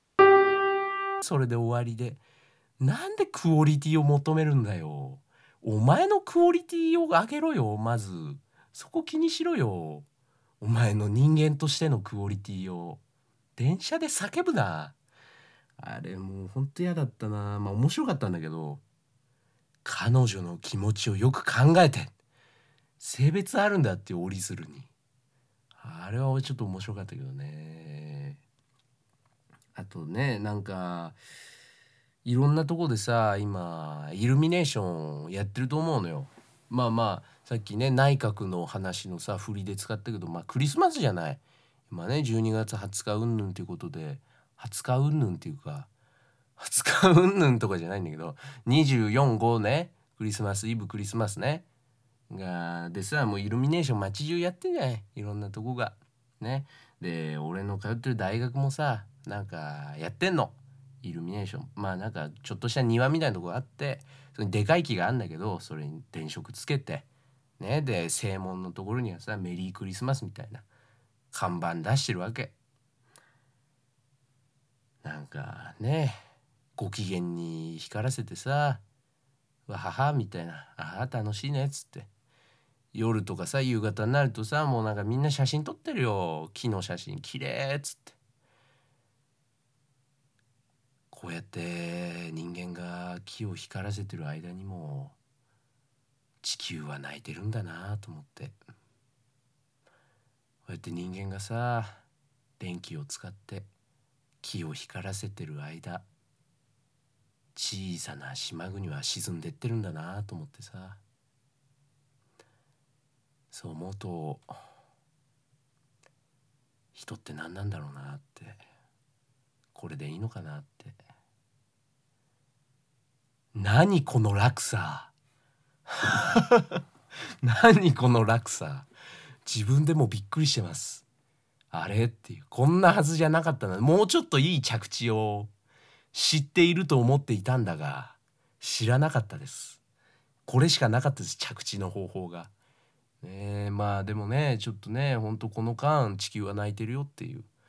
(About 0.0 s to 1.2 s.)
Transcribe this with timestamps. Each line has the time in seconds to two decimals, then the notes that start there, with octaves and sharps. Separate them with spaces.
0.19 G4